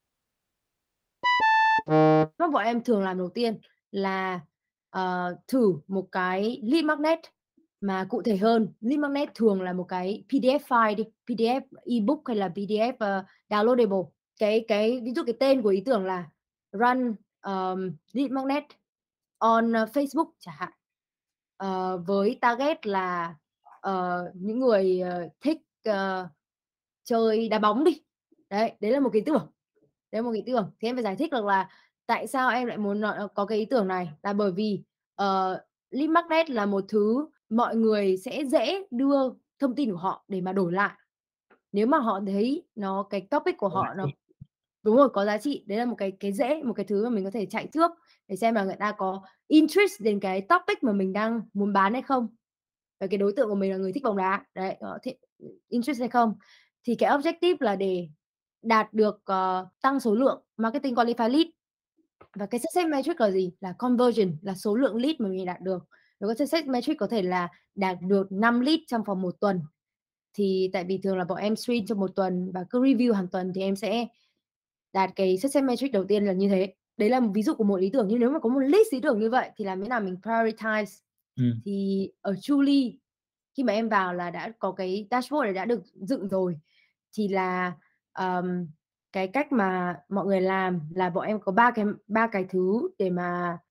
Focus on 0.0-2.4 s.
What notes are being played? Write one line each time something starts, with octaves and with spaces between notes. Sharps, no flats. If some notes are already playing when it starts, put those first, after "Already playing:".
B5
A5
D#3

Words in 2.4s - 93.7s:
mà bọn em thường làm đầu tiên là uh, thử một cái lead magnet mà cụ thể hơn lead magnet thường là một cái PDF file đi PDF ebook hay là PDF uh, ờ, downloadable. Cái cái ví dụ cái tên của ý tưởng là run um, lead magnet on ờ, Facebook chẳng hạn. Uh, với target là uh, những người uh, thích uh, chơi đá bóng đi. Đấy đấy là một cái tưởng. Đấy là một cái tưởng. Thì em phải giải thích được là tại sao em lại muốn có cái ý tưởng này là bởi vì uh, lead magnet là một thứ mọi người sẽ dễ đưa thông tin của họ để mà đổi lại. Nếu mà họ thấy nó cái topic của họ nó đúng rồi có giá trị. Đấy là một cái cái dễ một cái thứ mà mình có thể chạy trước để xem là người ta có interest đến cái topic mà mình đang muốn bán hay không. Và cái đối tượng của mình là người thích bóng đá. Đấy có thể interest hay không. Thì cái objective là để đạt được uh, tăng số lượng marketing qualified lead. Và cái success metric là gì? Là conversion là số lượng lead mà mình đạt được rồi cái success metric có thể là đạt được 5 lead trong vòng một tuần. Thì tại vì thường là bọn em stream trong một tuần và cứ review hàng tuần thì em sẽ đạt cái success metric đầu tiên là như thế. Đấy là một ví dụ của một ý tưởng nhưng nếu mà có một list ý tưởng như vậy thì làm thế nào mình prioritize? Ừ. thì ở Julie khi mà em vào là đã có cái dashboard này đã được dựng rồi. Thì là um, cái cách mà mọi người làm là bọn em có ba cái ba cái thứ để mà